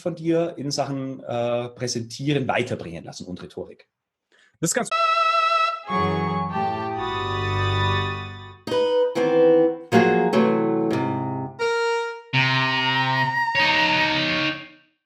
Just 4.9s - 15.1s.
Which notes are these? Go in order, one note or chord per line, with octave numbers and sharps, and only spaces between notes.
E5
F#2 E3 F#3 G#4 C#6
A2 G4 G5 A5
G1 F#4 G4 B5 D#6 A6
D#4 B4
D#3 E3 B3 C4
F3 F#3 A#3 F#4 G#4
C3 E3 F#3 A3
G#2 C3
A#4
C3 A#5
D#4 C#5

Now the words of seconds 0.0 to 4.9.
von dir in Sachen äh, Präsentieren weiterbringen lassen und Rhetorik? Das ist ganz